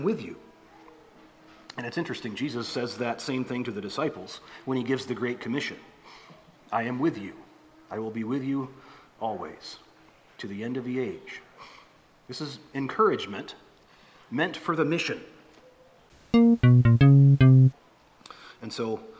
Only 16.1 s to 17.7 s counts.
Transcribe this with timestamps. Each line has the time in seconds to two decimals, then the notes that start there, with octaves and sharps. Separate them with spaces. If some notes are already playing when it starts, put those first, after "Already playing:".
16.34 A#3
16.63 B2
16.85 A#2
17.01 C#3
17.41 C3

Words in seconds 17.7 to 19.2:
And so